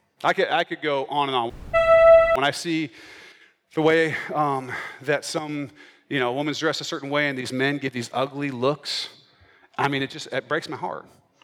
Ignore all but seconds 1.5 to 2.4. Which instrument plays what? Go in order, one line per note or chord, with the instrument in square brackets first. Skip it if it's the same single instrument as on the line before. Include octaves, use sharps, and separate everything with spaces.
[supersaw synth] E5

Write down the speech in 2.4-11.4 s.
When I see the way um, that some, you know, woman's dressed a certain way and these men get these ugly looks, I mean, it just it breaks my heart,